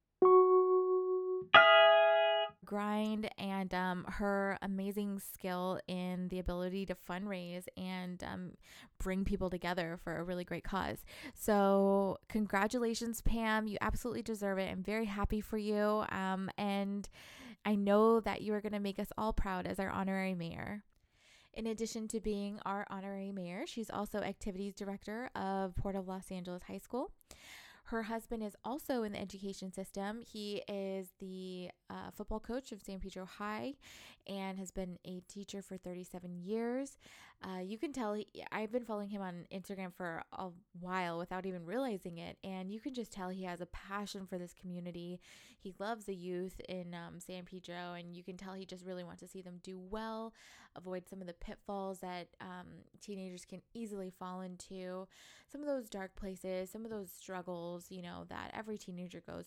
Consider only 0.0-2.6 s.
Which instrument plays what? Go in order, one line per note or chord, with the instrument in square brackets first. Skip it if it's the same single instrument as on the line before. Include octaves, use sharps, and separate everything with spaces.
[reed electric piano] F#4 C#6
[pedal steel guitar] G#4 E5 F6 [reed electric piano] D#6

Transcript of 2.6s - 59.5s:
grind, and um, her amazing skill in the ability to fundraise and um, bring people together for a really great cause. So, congratulations, Pam. You absolutely deserve it. I'm very happy for you. Um, and I know that you are going to make us all proud as our honorary mayor. In addition to being our honorary mayor, she's also activities director of Port of Los Angeles High School. Her husband is also in the education system. He is the uh, football coach of San Pedro High and has been a teacher for 37 years. Uh, you can tell he, I've been following him on Instagram for a while without even realizing it, and you can just tell he has a passion for this community. He loves the youth in um, San Pedro, and you can tell he just really wants to see them do well, avoid some of the pitfalls that um, teenagers can easily fall into, some of those dark places, some of those struggles, you know, that every teenager goes